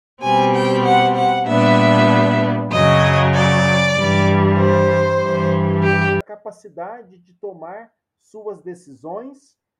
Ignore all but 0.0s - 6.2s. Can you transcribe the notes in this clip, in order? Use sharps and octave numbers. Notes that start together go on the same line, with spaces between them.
B2 G3 C4 G#5
G5
F#5
F#5
A#2 G3 B3 D4 E5
F#2 C#3 F#3 D#5
D5
G2 E3 G3
C5
G2 E3 G3
G4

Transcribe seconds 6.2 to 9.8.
capacidade de tomar suas decisões